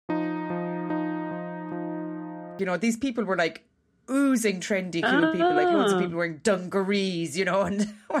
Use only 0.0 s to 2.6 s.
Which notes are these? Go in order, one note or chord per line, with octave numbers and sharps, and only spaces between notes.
F3 D#4
F3
F3 D#4
F3
F3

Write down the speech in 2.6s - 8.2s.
You know, these people were like oozing trendy cool people, like loads of people wearing dungarees, you know.